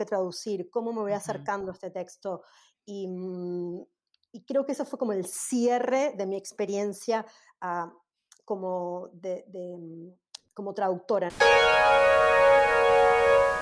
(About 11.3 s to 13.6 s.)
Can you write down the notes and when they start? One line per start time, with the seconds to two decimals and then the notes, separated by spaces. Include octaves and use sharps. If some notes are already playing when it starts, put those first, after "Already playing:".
11.40 A#4 B4 C#5 D#5 F#5 G#5